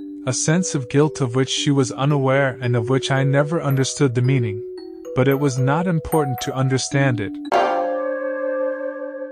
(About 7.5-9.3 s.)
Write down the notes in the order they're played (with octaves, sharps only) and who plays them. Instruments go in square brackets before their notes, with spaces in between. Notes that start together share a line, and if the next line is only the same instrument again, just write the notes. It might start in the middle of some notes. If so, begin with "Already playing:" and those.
[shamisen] G3 F4 G4 [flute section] D4 C5 C#5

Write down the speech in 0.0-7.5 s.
a sense of guilt of which she was unaware and of which I never understood the meaning. But it was not important to understand it,